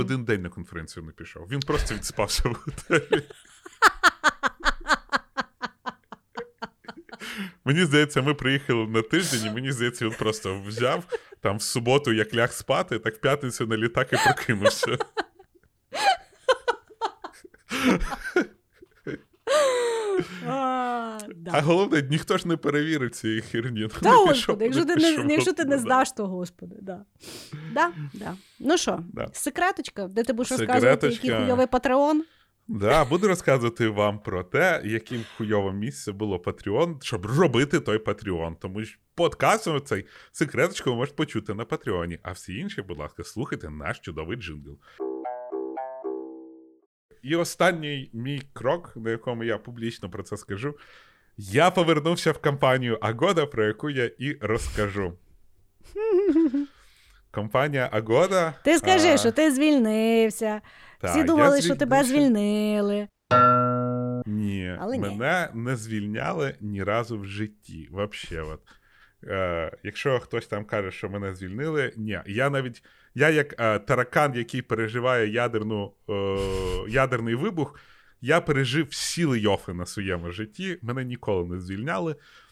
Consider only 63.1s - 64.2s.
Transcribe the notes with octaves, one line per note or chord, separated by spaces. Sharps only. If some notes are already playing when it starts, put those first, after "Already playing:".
B2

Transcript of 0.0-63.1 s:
один день на конференцію не пішов. Він просто відспався в готелі. Мені здається, ми приїхали на тиждень, і мені здається, він просто взяв там в суботу, як ляг спати, так в п'ятницю на літак і прокинувся. А, да. а головне, ніхто ж не перевірив цієї херні. Та, ну, господи, якщо ти не якщо ти не знаш, то господи, да. Да, да. Ну що, секреточка, де ти будеш розказувати, який хуйовий патреон? Да, буду розказувати вам про те, яким хуйове місце було Патреон, щоб робити той Патреон. Тому що подкастом цей секреточку ви можете почути на Патреоні. А всі інші, будь ласка, слухайте наш чудовий джингл. І останній мій крок, на якому я публічно про це скажу, я повернувся в компанію Агода, про яку я і розкажу. Компанія Агода. Ти скажи, а... що ти звільнився. Та, Всі думали, що тебе звільнили.